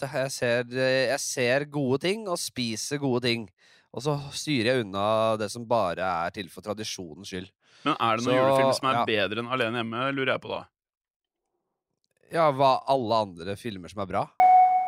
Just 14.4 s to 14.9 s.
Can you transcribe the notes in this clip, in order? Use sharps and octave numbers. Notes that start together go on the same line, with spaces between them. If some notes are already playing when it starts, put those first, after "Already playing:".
Already playing: F#5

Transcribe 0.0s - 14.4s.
Jeg ser, jeg ser gode ting og spiser gode ting. Og så styrer jeg unna det som bare er til for tradisjonens skyld. Men er det noen Så, julefilm som er ja. bedre enn Alene hjemme, lurer jeg på da. Ja, hva alle andre filmer som er bra?